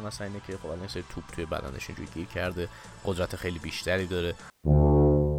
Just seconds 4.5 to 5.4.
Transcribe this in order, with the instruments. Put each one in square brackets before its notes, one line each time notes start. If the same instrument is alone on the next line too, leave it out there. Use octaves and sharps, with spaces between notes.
[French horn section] D2